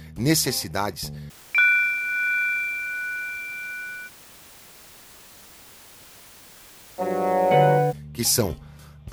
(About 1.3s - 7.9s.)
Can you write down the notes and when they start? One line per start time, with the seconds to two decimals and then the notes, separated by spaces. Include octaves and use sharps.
1.55 F#6 D7
7.00 G2 F3 F#3
7.51 D3 B4 F#5